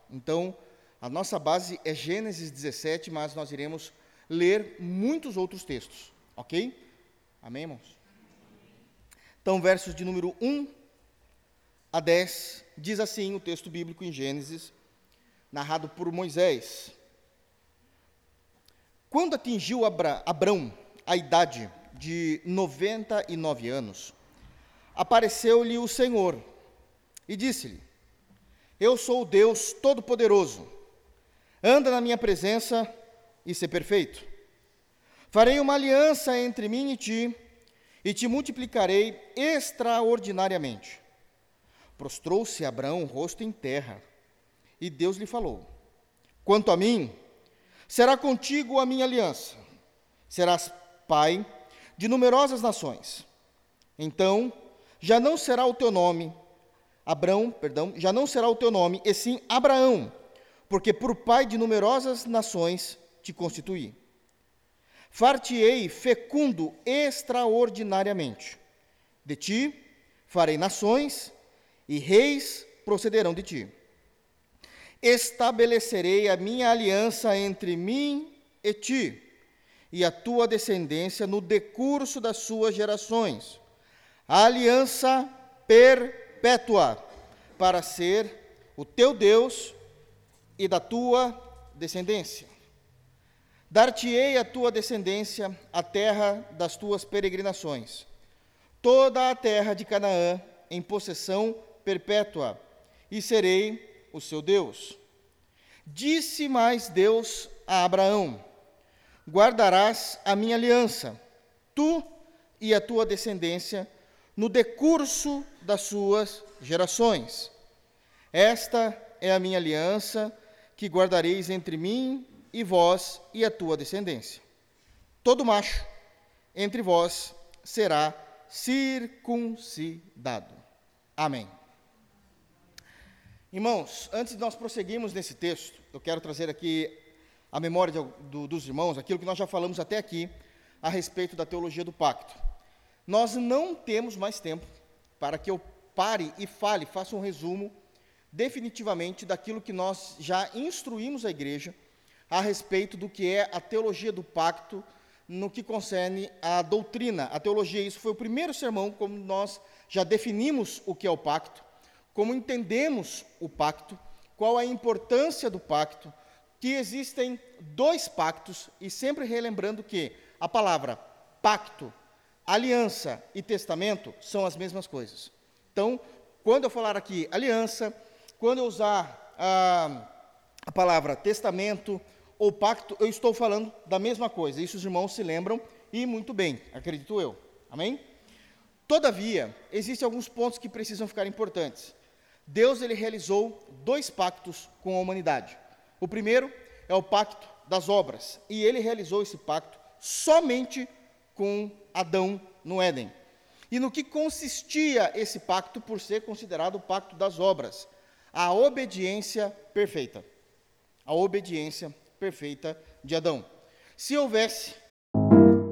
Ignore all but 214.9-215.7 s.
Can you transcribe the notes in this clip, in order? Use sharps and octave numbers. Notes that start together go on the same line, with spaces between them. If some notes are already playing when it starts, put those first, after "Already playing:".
G#1
G2 E3 A#3 E4